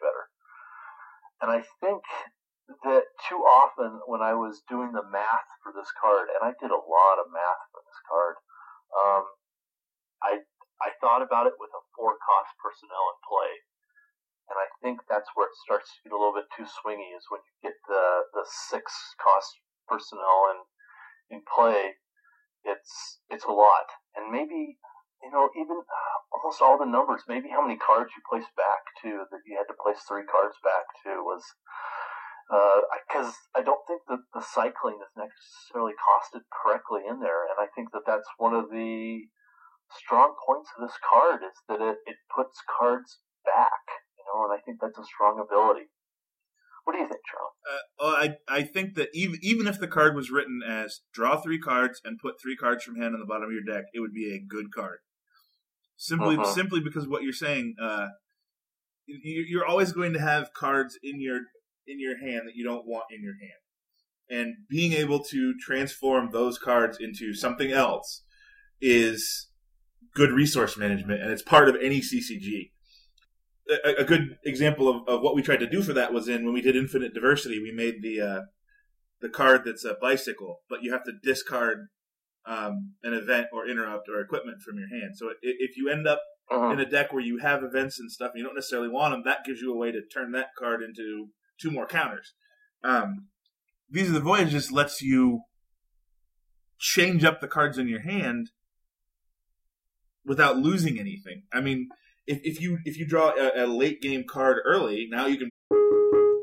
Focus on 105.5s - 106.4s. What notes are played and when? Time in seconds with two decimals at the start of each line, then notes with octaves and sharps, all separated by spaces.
105.71 G#4
105.91 G#4
106.12 G#4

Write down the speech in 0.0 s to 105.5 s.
better." And I think that too often when I was doing the math for this card, and I did a lot of math for this card, um, I I thought about it with a four cost personnel in play. And I think that's where it starts to get a little bit too swingy is when you get the, the six cost personnel in in play. It's it's a lot, and maybe you know even almost all the numbers. Maybe how many cards you placed back to that you had to place three cards back to was uh, because I don't think that the cycling is necessarily costed correctly in there, and I think that that's one of the strong points of this card is that it, it puts cards back you know, and I think that's a strong ability. What do you think, Charlie? Uh, well, I I think that even even if the card was written as draw three cards and put three cards from hand on the bottom of your deck, it would be a good card. Simply Mhm. simply because what you're saying, uh, you, you're always going to have cards in your in your hand that you don't want in your hand, and being able to transform those cards into something else is good resource management, and it's part of any CCG a, a good example of, of what we tried to do for that was in when we did infinite diversity we made the uh, the card that's a bicycle but you have to discard um, an event or interrupt or equipment from your hand. So if you end up Mhm. in a deck where you have events and stuff and you don't necessarily want them that gives you a way to turn that card into two more counters. Um, these are the voyages lets you change up the cards in your hand without losing anything. I mean if, if you if you draw a, a late game card early, now you can